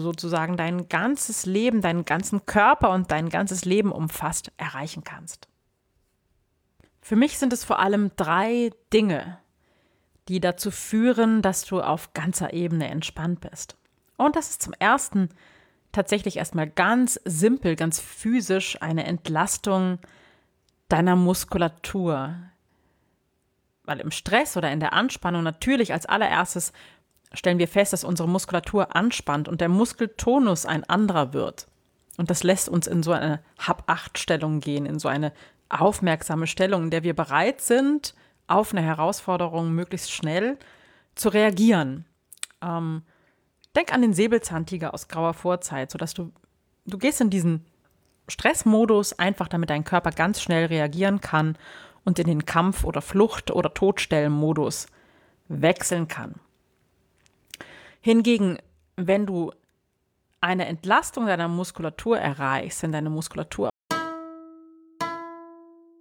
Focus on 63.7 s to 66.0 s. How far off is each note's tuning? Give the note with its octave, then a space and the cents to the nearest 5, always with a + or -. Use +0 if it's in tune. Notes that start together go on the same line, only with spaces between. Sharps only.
E4 -25
E4 +30